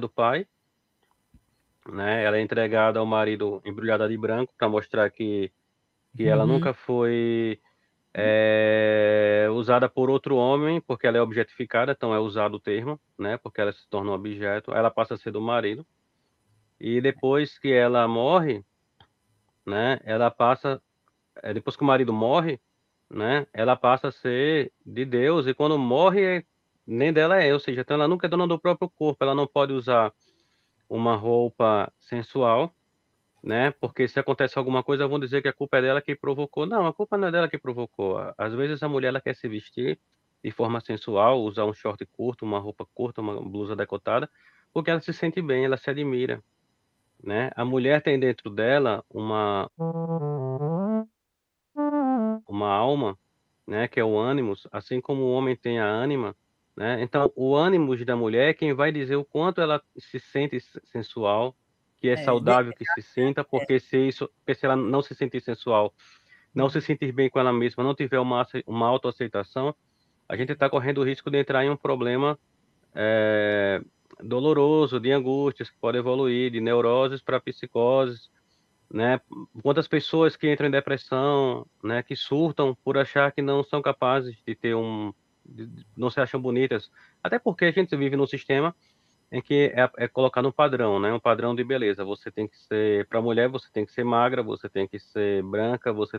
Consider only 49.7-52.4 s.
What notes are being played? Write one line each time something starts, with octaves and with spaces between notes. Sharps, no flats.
E3
E3
E3
D3
C3
D3
E3
G3
A3
D4
D4
C4
A3